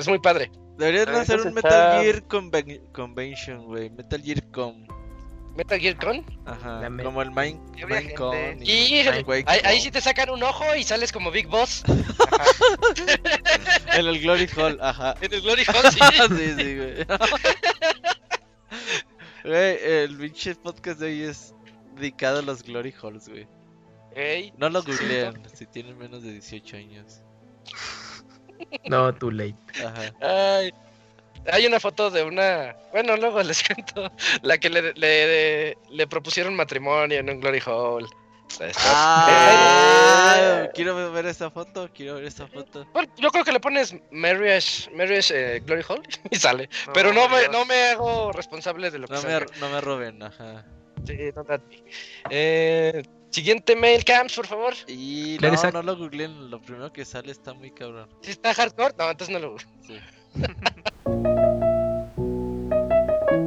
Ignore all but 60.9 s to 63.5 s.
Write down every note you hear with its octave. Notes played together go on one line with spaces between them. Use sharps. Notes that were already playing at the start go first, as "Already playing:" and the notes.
A#1 A#2 C#5
D#5
E5
D#5
E5
B1 B2
D#5
E5
D#5
D#5
C#5
E3